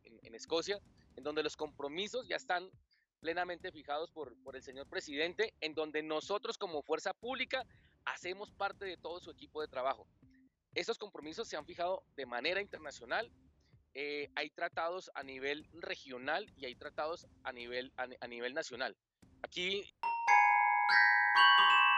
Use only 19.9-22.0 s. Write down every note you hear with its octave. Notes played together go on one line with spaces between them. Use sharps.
A#5
G#5 A#5 B5 G#6 C7 C#7
F6 G6 G#6 A#6 B6
B5 C#6 G6 F7 F#7
C6 D6 F7
E7